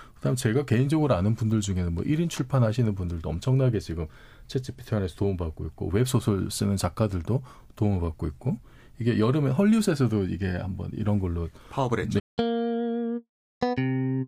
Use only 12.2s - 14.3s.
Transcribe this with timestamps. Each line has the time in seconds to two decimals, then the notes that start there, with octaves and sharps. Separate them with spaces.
12.39 A#3
13.63 B3
13.78 C3